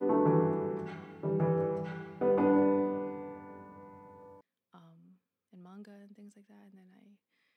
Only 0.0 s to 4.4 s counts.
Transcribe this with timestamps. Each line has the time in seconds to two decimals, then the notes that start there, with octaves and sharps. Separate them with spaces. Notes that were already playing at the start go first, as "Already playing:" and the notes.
Already playing: G3 B3 D4 F#4
0.09 F#3 A3
0.25 E3 G3
1.23 E3 G3
1.40 E3 G3
2.21 G3 B3
2.38 B3 D4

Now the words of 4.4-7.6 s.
um and manga and things like that. And then I